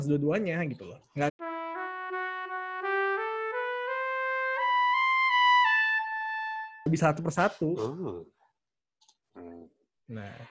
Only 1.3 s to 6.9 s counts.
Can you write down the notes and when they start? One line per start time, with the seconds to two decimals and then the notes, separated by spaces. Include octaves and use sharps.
1.41 E4
1.76 F#4
2.12 F#4
2.47 F#4
2.83 G4
3.17 A4
3.53 B4
3.88 C5
4.58 B5
4.94 C6
5.30 B5
5.65 A5
6.00 A5